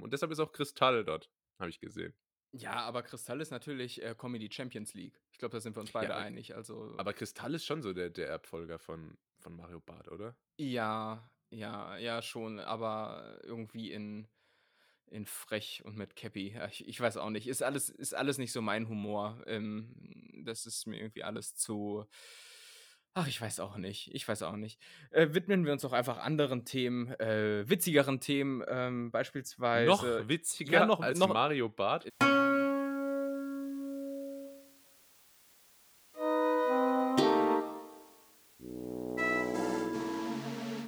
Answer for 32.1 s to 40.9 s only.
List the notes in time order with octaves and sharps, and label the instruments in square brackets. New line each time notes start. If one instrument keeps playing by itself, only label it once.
[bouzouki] C#4 C#5
[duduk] D#4 [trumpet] B4 [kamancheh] D#5
[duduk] C4
[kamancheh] A3 A#3 [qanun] D#4 G4
[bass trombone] B1
[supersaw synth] E4 [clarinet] E5
[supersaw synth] G3 A4 F5 [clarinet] E4
[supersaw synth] C#3 A3 A#3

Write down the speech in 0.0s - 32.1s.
Und deshalb ist auch Kristall dort, habe ich gesehen. Ja, aber Kristall ist natürlich äh, Comedy Champions League. Ich glaube, da sind wir uns beide Ja, aber- einig. Also, Aber Kristall ist schon so der, der Erbfolger von, von Mario Bart, oder? ja, ja, ja, schon, aber irgendwie in, in frech und mit Cappy. Ja, Ich, ich weiß auch nicht. Ist alles, ist alles nicht so mein Humor. Ähm, das ist mir irgendwie alles zu. Ach, ich weiß auch nicht. Ich weiß auch nicht. Äh, widmen wir uns doch einfach anderen Themen, äh, witzigeren Themen, ähm, beispielsweise. noch witziger ja, noch- als noch- Mario Bart?